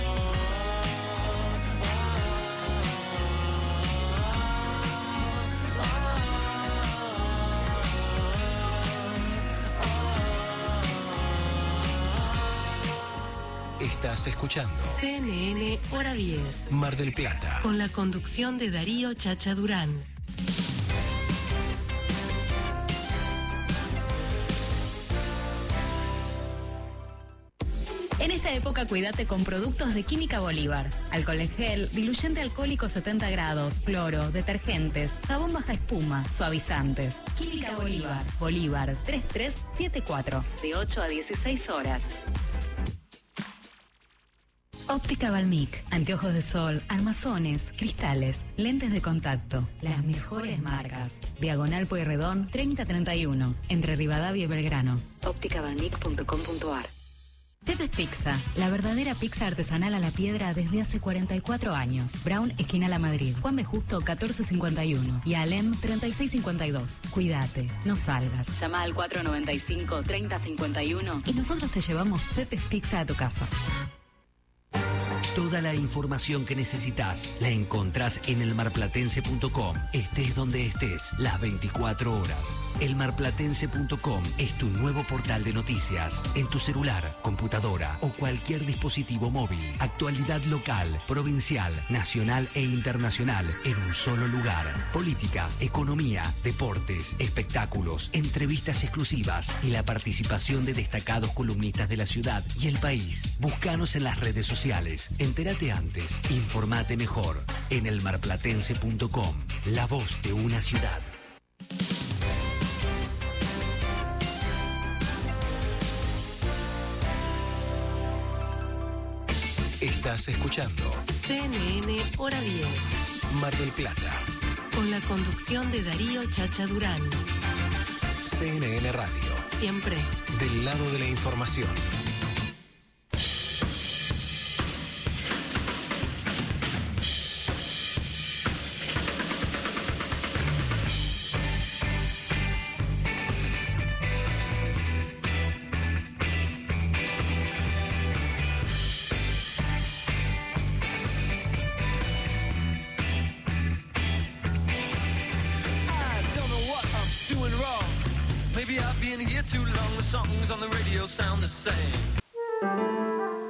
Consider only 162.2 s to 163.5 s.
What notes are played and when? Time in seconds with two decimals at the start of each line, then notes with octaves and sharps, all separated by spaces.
162.34 A#4
162.48 A4
162.62 G3 G4
162.78 A3 E4
162.95 E4
163.18 G4
163.26 F4